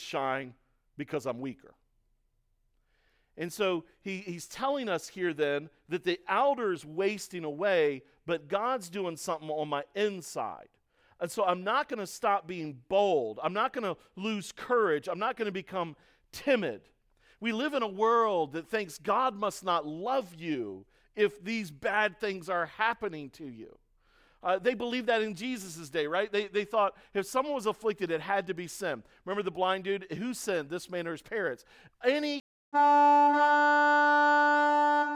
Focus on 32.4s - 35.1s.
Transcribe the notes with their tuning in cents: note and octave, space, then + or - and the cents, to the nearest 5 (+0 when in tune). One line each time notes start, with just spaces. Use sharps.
D4 -15
D4 +5